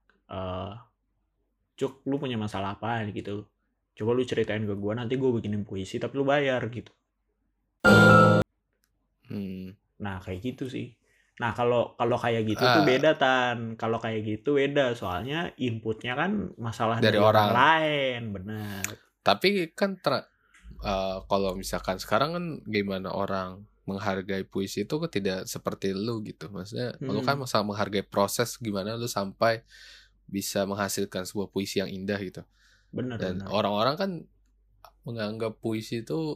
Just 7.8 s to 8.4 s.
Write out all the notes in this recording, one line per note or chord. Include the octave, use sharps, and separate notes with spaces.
A1 G#2 E3 G3 A#3 F6
E6